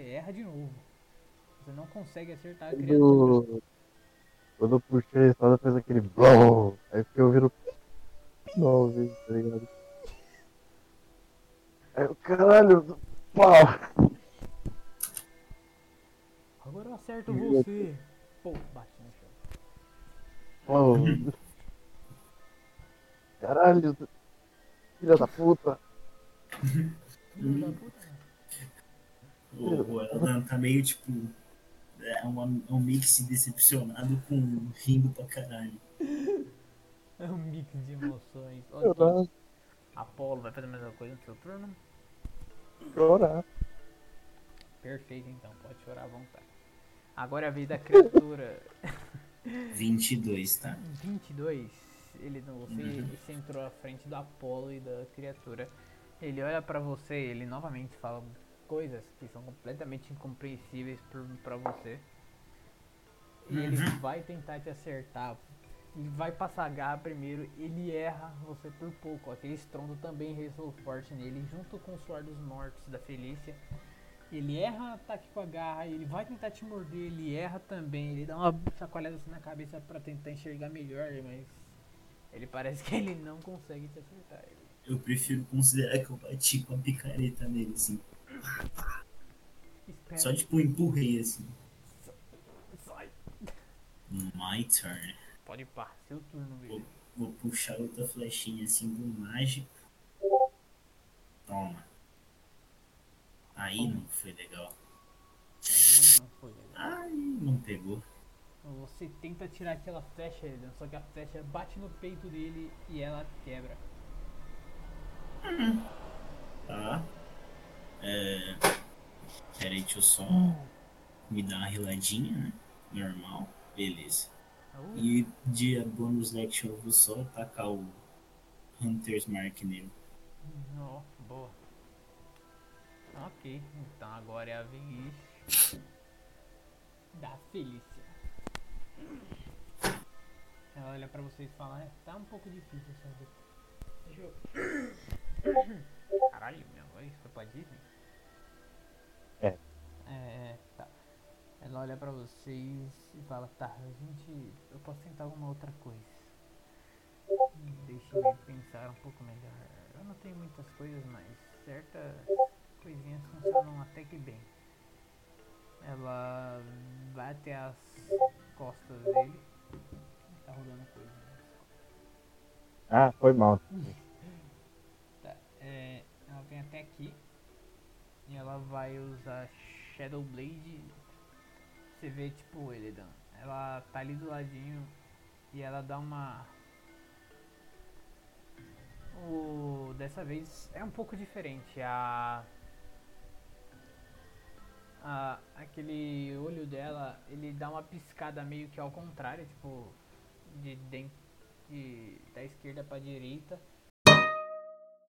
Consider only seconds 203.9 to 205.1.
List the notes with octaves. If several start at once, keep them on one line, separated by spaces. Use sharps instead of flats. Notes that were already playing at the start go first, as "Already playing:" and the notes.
D#5